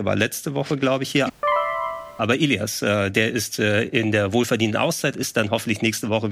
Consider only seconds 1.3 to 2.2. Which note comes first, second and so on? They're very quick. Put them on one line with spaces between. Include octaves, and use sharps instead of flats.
D5 C6 B5 E5